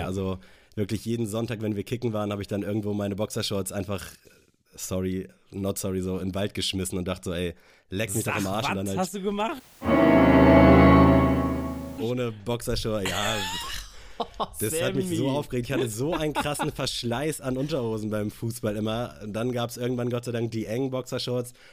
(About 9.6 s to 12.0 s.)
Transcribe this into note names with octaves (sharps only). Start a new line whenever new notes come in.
D#2 C3 E3 F#3 C#4 C#5